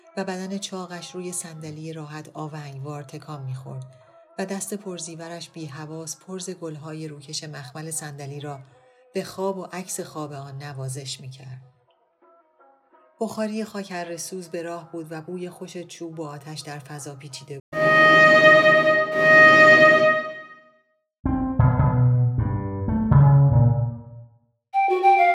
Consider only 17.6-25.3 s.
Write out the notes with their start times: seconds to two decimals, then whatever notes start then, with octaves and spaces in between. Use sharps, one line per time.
17.78 D#5
19.16 D#5
21.26 C4
21.59 B2
21.79 B2
22.38 G2
22.88 A3
23.11 C#3
23.51 A#2
24.74 G5
24.89 F#4
25.03 G5
25.18 F5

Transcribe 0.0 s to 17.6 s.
و بدن چاقش روی صندلی راحت آونگوار تکان می‌خورد و دست پرزیورش بی حواس پرز گلهای روکش مخمل صندلی را به خواب و عکس خواب آن نوازش می‌کرد. بخاری خاکر سوز به راه بود و بوی خوش چوب و آتش در فضا پیچیده